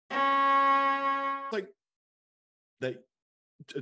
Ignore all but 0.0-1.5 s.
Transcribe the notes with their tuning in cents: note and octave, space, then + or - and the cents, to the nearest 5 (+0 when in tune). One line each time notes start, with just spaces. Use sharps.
C#4 -15